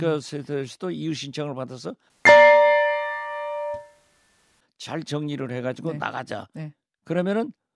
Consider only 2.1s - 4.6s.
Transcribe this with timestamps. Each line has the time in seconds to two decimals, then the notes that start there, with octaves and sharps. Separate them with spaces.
2.25 D5 A#5 A6 C7